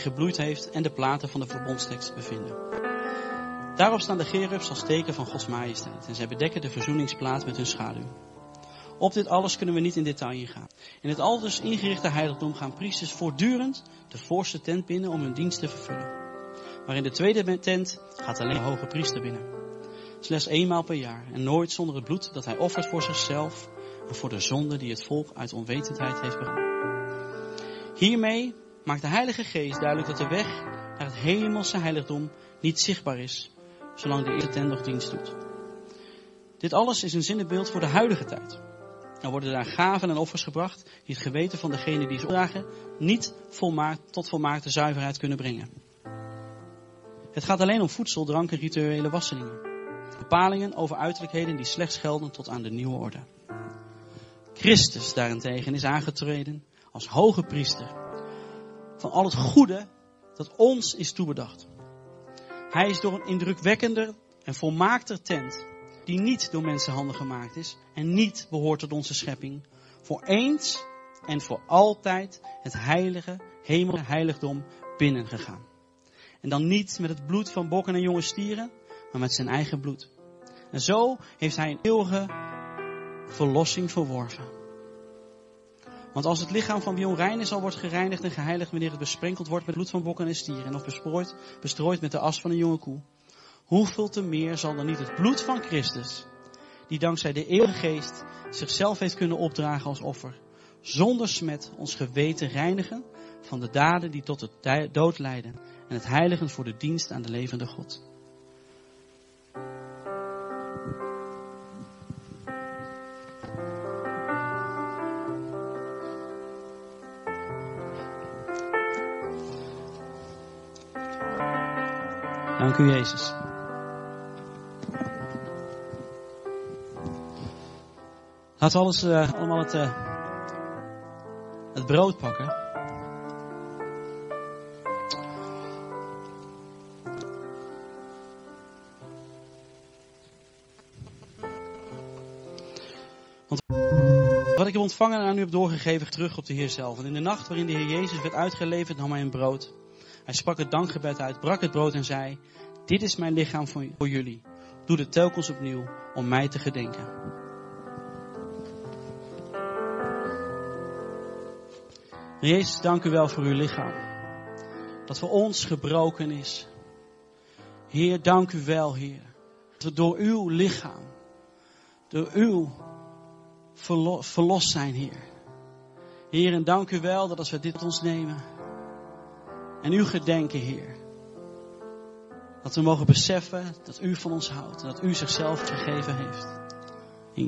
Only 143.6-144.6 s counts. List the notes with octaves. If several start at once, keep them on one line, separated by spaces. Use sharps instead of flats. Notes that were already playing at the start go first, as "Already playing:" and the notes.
C3 C5
D#3
C#3
C3